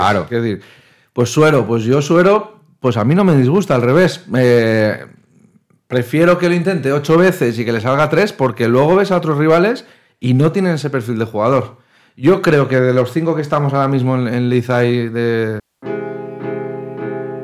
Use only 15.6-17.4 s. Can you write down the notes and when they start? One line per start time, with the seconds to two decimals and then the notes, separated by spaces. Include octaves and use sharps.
15.82 C3 E3 G#3
16.40 C3 E3 G#3
16.97 C3 E3 G#3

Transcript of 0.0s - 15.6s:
claro. Quiero decir, pues Suero, pues yo Suero, pues a mí no me disgusta, al revés. Eh, prefiero que lo intente ocho veces y que le salga tres, porque luego ves a otros rivales y no tienen ese perfil de jugador. Yo creo que de los cinco que estamos ahora mismo en, en Liza y de,